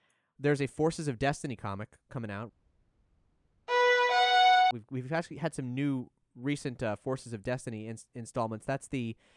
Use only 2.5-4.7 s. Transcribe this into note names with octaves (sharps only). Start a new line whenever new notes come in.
B4
F#5